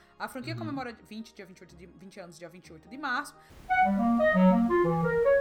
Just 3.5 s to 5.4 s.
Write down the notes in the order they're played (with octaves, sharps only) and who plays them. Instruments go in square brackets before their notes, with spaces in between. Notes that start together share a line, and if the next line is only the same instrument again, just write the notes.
[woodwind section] F#5
G3
A#3
D#5
F#3
A#3
F4
E3
A#4
C#5